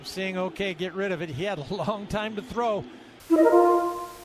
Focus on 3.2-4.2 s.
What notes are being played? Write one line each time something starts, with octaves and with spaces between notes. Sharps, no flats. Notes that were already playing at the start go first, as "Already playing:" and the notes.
E4
D#5
A#4
F4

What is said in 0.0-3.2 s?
seeing. Okay, get rid of it. He had a long time to throw,